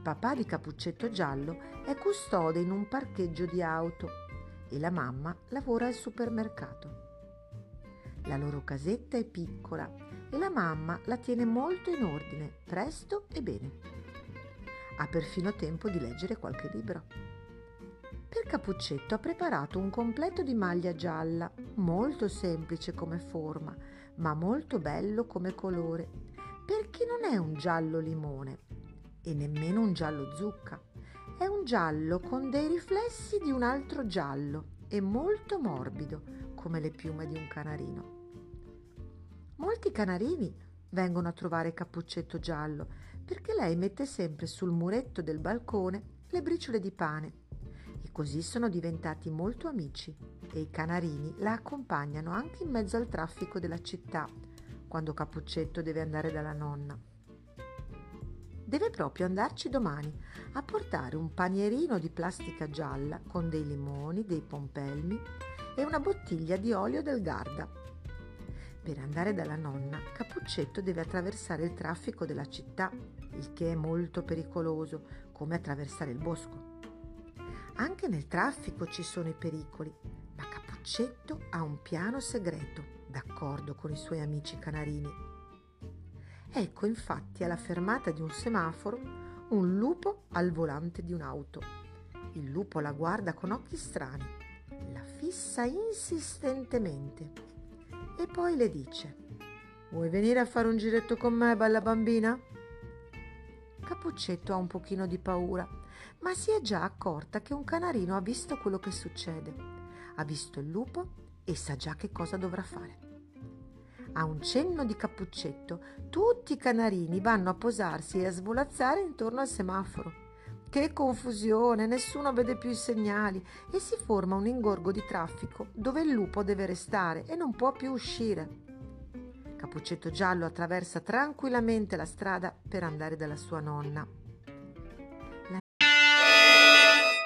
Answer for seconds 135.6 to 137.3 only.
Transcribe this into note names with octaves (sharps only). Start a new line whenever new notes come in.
D4
E5 D#6